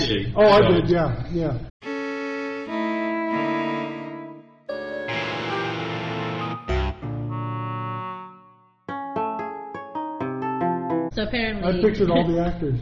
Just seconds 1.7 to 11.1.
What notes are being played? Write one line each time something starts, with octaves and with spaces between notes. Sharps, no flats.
C#4 A4
A3 D#4 E4
D3 A#3 D#4
D2 G#2 C#5 D5
A#2 E3 C7
G4
C4 A4
D#6
C2 G2 F#4 E5
A#2 D3
F#3
C#4
A3
G#4
C#5
D#4
C3
A4
F3
E3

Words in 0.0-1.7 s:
did. Oh, I did. Yeah, yeah.